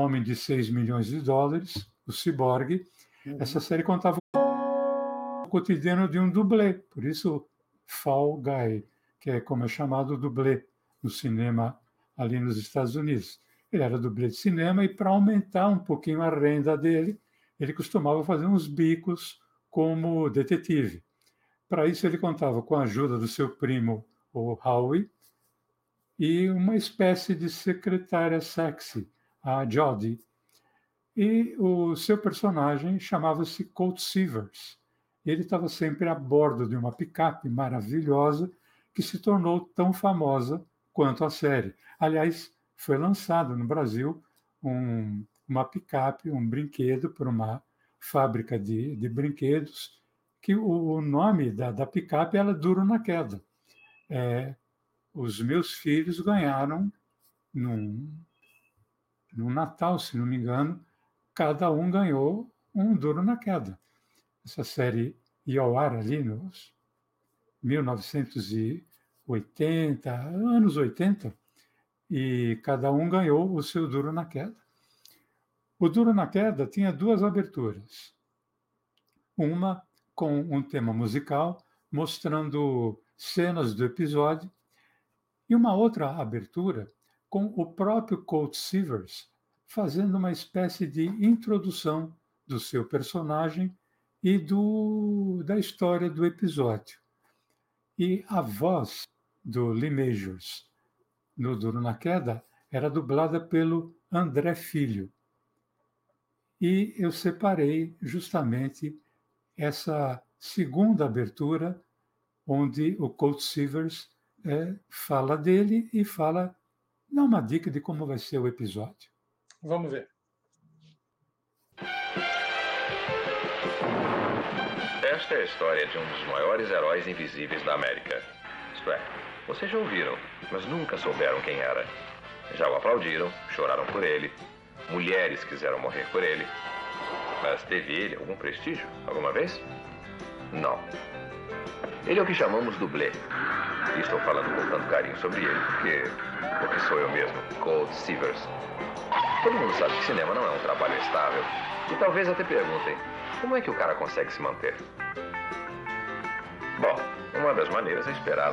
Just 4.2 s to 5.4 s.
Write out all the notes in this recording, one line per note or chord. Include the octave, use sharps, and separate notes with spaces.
B3 C#4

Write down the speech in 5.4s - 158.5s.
o cotidiano de um dublê, por isso Fall Guy, que é como é chamado o dublê no cinema ali nos Estados Unidos. Ele era dublê de cinema e para aumentar um pouquinho a renda dele, ele costumava fazer uns bicos como detetive. Para isso ele contava com a ajuda do seu primo, o Howie, e uma espécie de secretária sexy, a Jodie. E o seu personagem chamava-se Colt Seavers. Ele estava sempre a bordo de uma picape maravilhosa que se tornou tão famosa quanto a série. Aliás, foi lançado no Brasil um, uma picape, um brinquedo por uma fábrica de, de brinquedos, que o, o nome da, da picape era Duro na Queda. É, os meus filhos ganharam num, no Natal, se não me engano, cada um ganhou um Duro na Queda. Essa série ia ao ar ali nos 1980, anos 80, e cada um ganhou o seu Duro na Queda. O Duro na Queda tinha duas aberturas. Uma com um tema musical, mostrando cenas do episódio, e uma outra abertura com o próprio Colt Seavers fazendo uma espécie de introdução do seu personagem e do, da história do episódio. E a voz do Lee Majors no Duro na Queda era dublada pelo André Filho. E eu separei justamente essa segunda abertura, onde o Colt Seavers é, fala dele e fala, dá uma dica de como vai ser o episódio. Vamos ver. Esta é a história de um dos maiores heróis invisíveis da América. Isto é, vocês já ouviram, mas nunca souberam quem era. Já o aplaudiram, choraram por ele, mulheres quiseram morrer por ele. Mas teve ele algum prestígio alguma vez? Não. Ele é o que chamamos dublê. E estou falando com tanto carinho sobre ele porque, porque sou eu mesmo, Cold Seavers. Todo mundo sabe que cinema não é um trabalho estável. E talvez até perguntem, como é que o cara consegue se manter? Bom, uma das maneiras é esperar